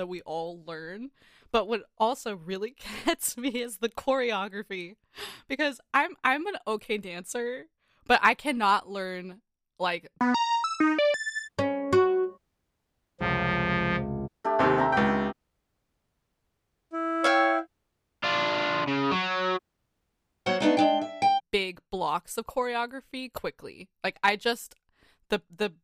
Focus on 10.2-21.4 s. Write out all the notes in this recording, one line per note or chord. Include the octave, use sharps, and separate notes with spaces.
B3
A#5
E6
D#4
D5
A6
C#4
F#4
F1 C#2 F3
A3 D4 G4
D#2 C3 D#3 E5
C4 D4 A#5
C#2 G5
E4
C#5 E5 F5 G5
D4 F4
C#3
F#3
F#3 A#3 F#4 C5 C#5 F#5
A3 B3 D4 D#4
G#3 D4 G5
E5
G5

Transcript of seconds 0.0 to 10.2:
that we all learn. But what also really gets me is the choreography because I'm I'm an okay dancer, but I cannot learn like